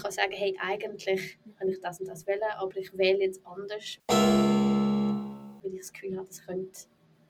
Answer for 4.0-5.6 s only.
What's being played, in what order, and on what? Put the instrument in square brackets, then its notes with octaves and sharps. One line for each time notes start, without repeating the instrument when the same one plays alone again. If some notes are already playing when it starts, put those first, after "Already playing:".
[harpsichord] C#2 A#3 F4 E5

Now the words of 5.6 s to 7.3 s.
weil ich das Gefühl habe, das könnte